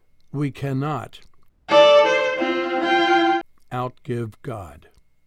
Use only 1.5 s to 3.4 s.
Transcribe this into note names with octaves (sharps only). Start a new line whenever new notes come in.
A4 D5
C5
C4 F4
F4 G5